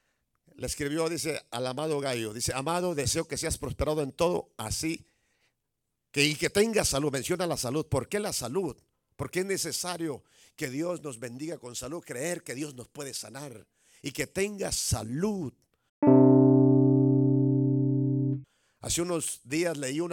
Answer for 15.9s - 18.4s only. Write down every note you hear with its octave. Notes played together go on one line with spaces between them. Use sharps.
C3 D4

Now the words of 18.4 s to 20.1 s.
Hace unos días leí un